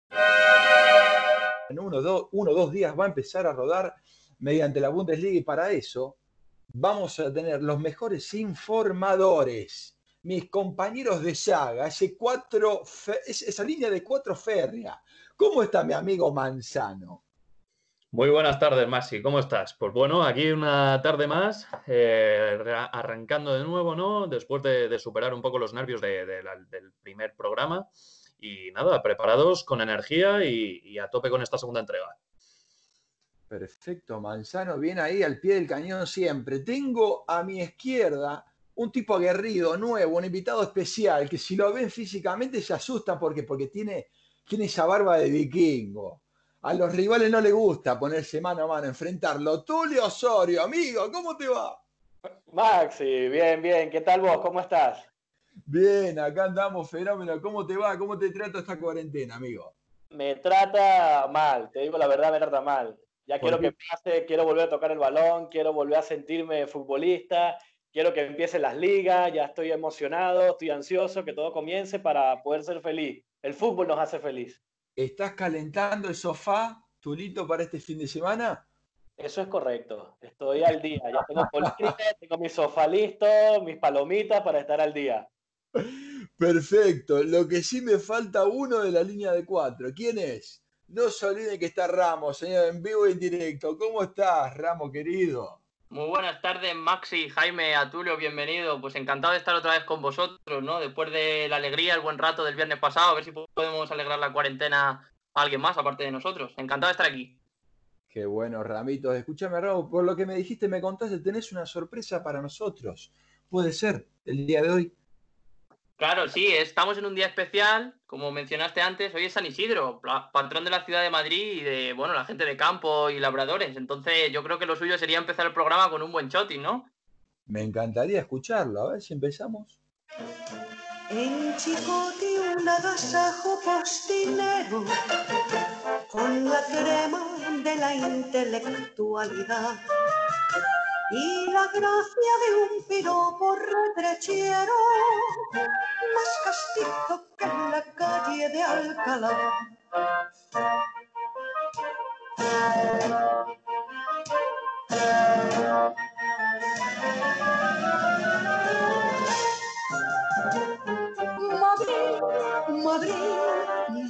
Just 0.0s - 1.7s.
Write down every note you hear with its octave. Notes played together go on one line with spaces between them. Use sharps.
C5 D#5 F#5 G5